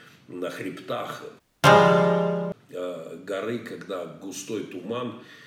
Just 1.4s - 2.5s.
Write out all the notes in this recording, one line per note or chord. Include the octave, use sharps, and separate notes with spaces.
F3 G3 G#3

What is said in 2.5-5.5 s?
э, горы, когда густой туман,